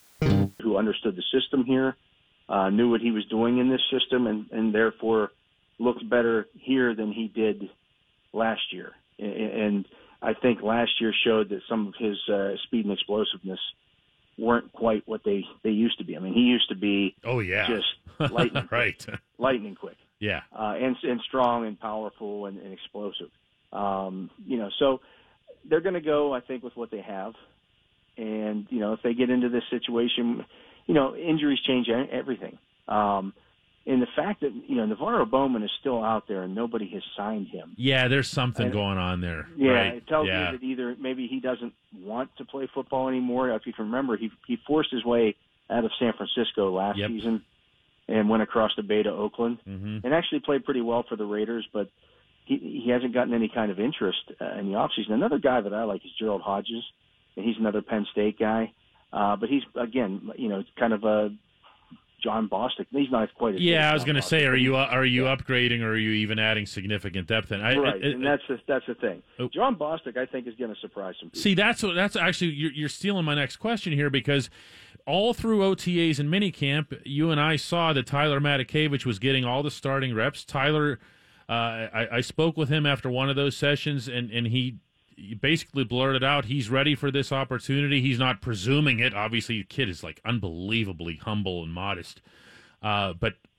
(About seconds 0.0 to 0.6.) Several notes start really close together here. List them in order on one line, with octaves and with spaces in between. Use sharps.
D#3 C3 G2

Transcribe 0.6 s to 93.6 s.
who understood the system here, uh, knew what he was doing in this system, and and therefore looked better here than he did last year. And, and I think last year showed that some of his uh, speed and explosiveness weren't quite what they they used to be. I mean, he used to be Oh, yeah. just lightning right. lightning quick Yeah. uh, and and strong and powerful and, and explosive. Um, you know, so they're going to go, I think, with what they have. And you know, if they get into this situation, you know, injuries change e- everything. Um, and the fact that you know NaVorro Bowman is still out there and nobody has signed him. Yeah, there's something And- going on there. Yeah, right. it tells yeah. me that either maybe he doesn't want to play football anymore. If you can remember, he he forced his way out of San Francisco last Yep. season and went across the bay to Oakland Mhm. and actually played pretty well for the Raiders, but he he hasn't gotten any kind of interest uh, in the offseason. Another guy that I like is Gerald Hodges, and he's another Penn State guy. Uh, but he's again, you know, kind of a Jon Bostic. He's not quite as Yeah, I was going to say, are you are you upgrading or are you even adding significant depth? And I, right, I- I- and that's the, that's the thing. Oh. Jon Bostic, I think, is going to surprise some people. See, that's what that's actually you're, you're stealing my next question here because all through OTAs and minicamp, you and I saw that Tyler Matakevich was getting all the starting reps. Tyler, uh, I, I spoke with him after one of those sessions, and and he. Basically blurted out he's ready for this opportunity. He's not presuming it. Obviously, the kid is like unbelievably humble and modest. Uh, but